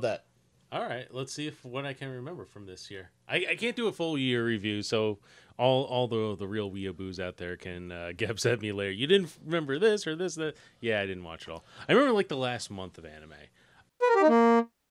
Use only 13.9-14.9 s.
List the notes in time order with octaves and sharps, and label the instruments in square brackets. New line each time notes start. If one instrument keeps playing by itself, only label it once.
[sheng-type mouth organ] B4
A#4
G4
D#4
A#3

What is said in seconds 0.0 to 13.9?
that? All right, let's see if what I can remember from this year. I, I can't do a full year review, so all all the the real weeaboos out there can uh, get upset at me later. You didn't remember this or this that? Yeah, I didn't watch it all. I remember like the last month of anime.